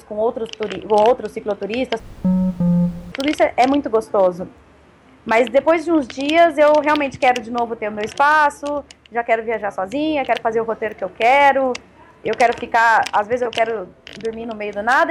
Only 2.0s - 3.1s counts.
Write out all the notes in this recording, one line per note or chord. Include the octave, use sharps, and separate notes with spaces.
F#3
F3